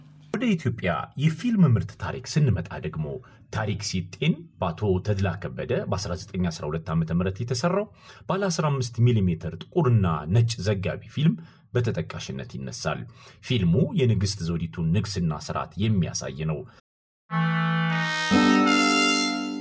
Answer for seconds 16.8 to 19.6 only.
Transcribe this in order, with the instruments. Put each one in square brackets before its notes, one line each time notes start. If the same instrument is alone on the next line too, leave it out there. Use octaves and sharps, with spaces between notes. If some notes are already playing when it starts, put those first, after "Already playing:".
[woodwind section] E3 A3
[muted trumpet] D#4
[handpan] G3 B3 D4 [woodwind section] A4 E6
[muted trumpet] F5